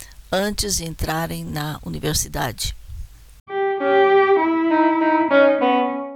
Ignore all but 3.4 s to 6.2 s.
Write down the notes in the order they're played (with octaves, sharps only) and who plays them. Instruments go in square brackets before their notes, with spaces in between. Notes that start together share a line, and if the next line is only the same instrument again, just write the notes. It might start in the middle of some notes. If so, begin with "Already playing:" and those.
[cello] G4
[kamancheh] C#4 [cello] G4
[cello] E4
[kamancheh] D#4
D#4
[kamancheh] C#4 [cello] D#4
[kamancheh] B3 [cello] C#4